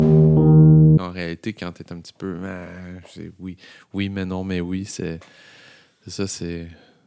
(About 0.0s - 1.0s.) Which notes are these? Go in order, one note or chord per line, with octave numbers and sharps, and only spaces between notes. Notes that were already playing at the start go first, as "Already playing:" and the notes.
Already playing: D#2
D#3